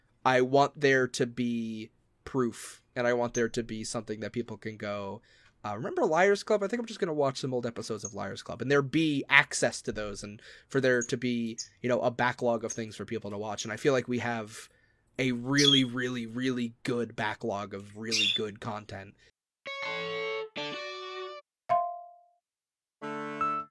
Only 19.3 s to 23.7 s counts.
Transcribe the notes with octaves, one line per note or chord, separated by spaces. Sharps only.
C#5
A4 C6
D3 D5
F#4
E5 F5 C6
D3 A3
E6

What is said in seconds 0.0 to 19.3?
i want there to be proof and i want there to be something that people can go uh, remember Liars Club? I think I'm just gonna watch some old episodes of Liars Club, and there be access to those, and for there to be, you know, a backlog of things for people to watch. And I feel like we have a really, really, really good backlog of really good content.